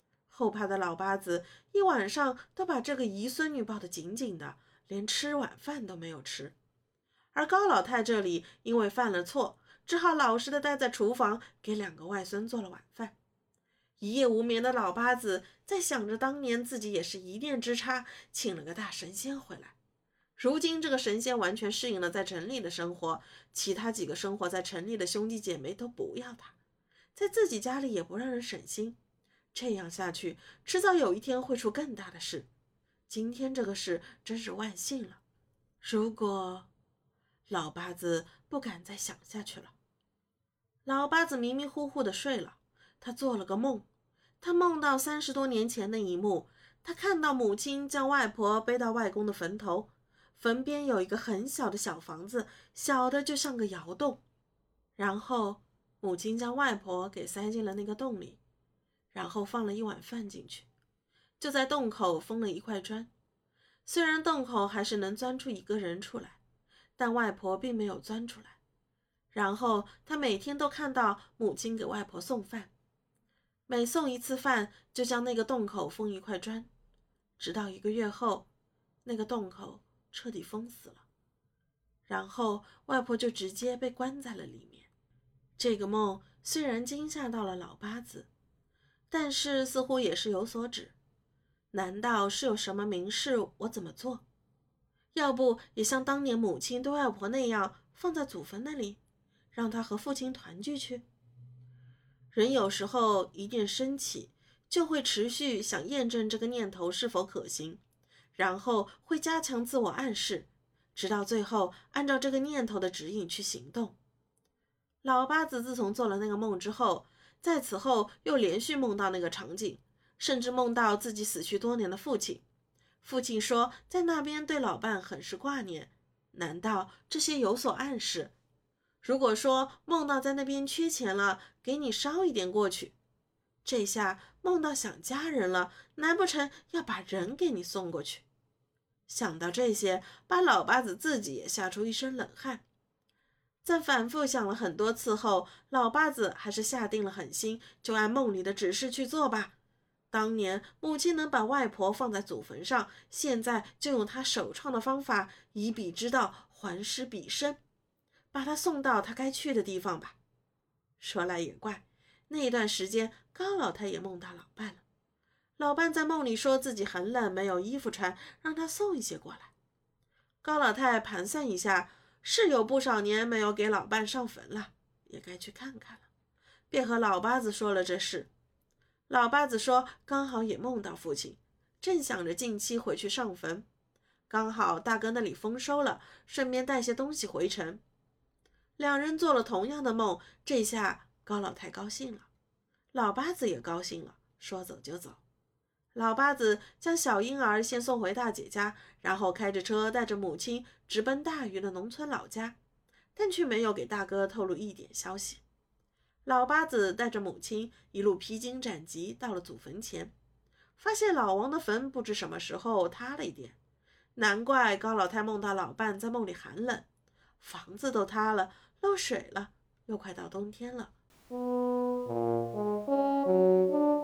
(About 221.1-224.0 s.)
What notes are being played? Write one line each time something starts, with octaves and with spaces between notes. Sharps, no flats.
B3
A#2
G#3
C#4
F#3
D4